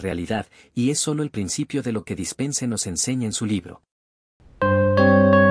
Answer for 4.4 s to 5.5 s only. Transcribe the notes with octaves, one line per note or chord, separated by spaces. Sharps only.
G2 C5
G3 C4 C#5
C#5